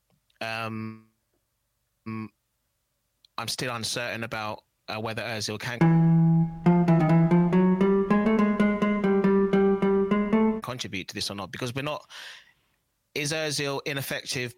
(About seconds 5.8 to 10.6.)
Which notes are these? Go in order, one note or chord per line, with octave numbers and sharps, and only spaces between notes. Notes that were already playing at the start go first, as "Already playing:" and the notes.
E3
F3
E3
D#3
E3
F3
F#3
G3
G#3
A3
G#3
G#3
G#3
G3
G3
G3
G3
G#3
A3